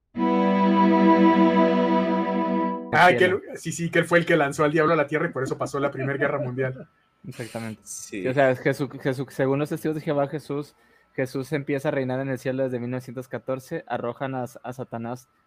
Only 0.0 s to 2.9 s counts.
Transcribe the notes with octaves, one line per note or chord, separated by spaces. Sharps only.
G3 B3 E4